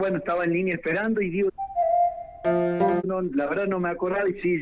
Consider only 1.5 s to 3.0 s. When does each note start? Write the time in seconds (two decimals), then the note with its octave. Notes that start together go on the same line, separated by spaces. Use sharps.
1.58 G5
1.76 F5
1.82 E5
1.90 F5
2.44 F3 E5
2.80 G3 F5
2.88 F3